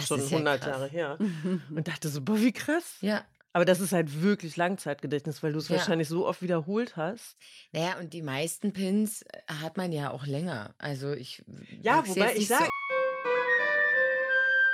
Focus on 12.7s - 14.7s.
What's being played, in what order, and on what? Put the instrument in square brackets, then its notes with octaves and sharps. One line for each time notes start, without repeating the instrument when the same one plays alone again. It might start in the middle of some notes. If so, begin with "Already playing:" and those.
Already playing: [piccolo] C#6
[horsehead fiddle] C5
[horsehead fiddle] B4 [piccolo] D6
[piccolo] G#6
A#6
[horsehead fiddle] D5 [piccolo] A6
[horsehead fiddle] C5
[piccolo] G6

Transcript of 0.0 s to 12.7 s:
Das schon ist ja 100 krass. Jahre her. Und dachte so, boah, wie krass. Ja. Aber das ist halt wirklich Langzeitgedächtnis, weil du es Ja. wahrscheinlich so oft wiederholt hast. Naja, und die meisten Pins äh, hat man ja auch länger. Also ich. Ja, wobei ich so sage,